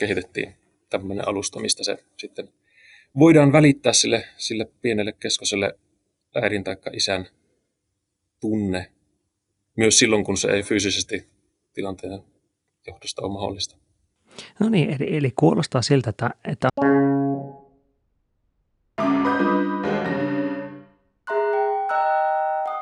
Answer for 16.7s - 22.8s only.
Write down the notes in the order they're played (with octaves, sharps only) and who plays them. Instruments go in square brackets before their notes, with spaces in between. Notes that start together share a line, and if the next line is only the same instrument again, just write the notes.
[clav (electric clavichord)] C#3 C#4
[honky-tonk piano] D2 G#2 D6 [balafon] C#4 E5
[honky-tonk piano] B4 D#5 G6
[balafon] G3 D4 F4
[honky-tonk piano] D#2 G#3 F#4
G2 C#3 A#6
[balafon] D4
[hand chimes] G#4 E5 A#5 C6 F#6
G5
D#5 G5 A#5 E6 F#6
F#5 D#6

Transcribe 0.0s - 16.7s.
kehitettiin tämmöinen alusta, mistä se sitten voidaan välittää sille, sille pienelle keskoselle äidin tai isän tunne, myös silloin, kun se ei fyysisesti tilanteen johdosta ole mahdollista. No niin, eli, eli kuulostaa siltä, että, että